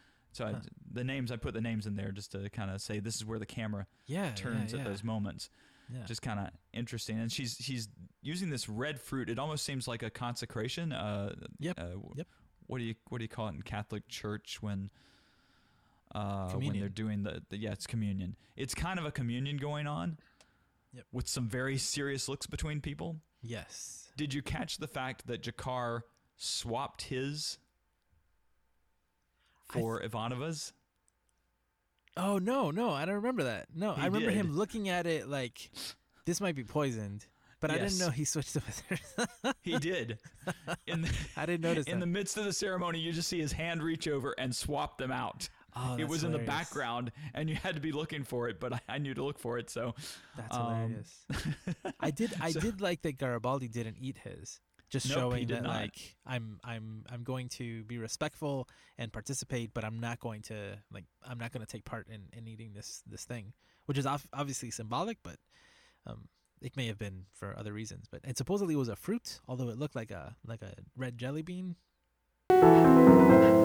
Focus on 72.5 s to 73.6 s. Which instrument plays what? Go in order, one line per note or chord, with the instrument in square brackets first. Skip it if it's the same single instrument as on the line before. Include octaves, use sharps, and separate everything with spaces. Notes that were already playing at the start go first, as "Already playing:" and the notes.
Already playing: [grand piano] F#4 G4
[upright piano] E3 [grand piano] A4
[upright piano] C4
[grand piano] B4
[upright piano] F#2
[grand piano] B4
[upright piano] A2 [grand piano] C5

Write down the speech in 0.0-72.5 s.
so I, the names i put the names in there just to kind of say this is where the camera Yeah. turns yeah, at those moments Yeah. just kind of interesting. And she's she's using this red fruit. It almost seems like a consecration. Uh, Yep, Uh, yep. What do you what do you call it in Catholic Church when uh, when they're doing the, the yeah it's communion. It's kind of a communion going on. Yep. With some very serious looks between people. yes. Did you catch the fact that G'Kar swapped his for Ivanova's? Oh no, no, I don't remember that. No, He I remember him looking at it like this might be poisoned, but I didn't know he switched her. He did. In the, I didn't notice in that. the midst of the ceremony, you just see his hand reach over and swap them out. Oh, it was in the background, and you had to be looking for it, but I, I knew to look for it. So That's Um, hilarious. I did I so- did like that Garibaldi didn't eat his. Just Nope, showing that not. like I'm I'm I'm going to be respectful and participate, but I'm not going to like I'm not going to take part in, in eating this this thing, which is ob- obviously symbolic, but um it may have been for other reasons. But and supposedly it was a fruit, although it looked like a like a red jelly bean.